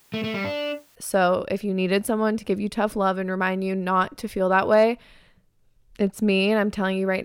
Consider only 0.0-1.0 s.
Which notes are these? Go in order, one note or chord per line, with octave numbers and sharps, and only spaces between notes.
A3
A3
G3
D4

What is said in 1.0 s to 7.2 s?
So if you needed someone to give you tough love and remind you not to feel that way, it's me. And I'm telling you right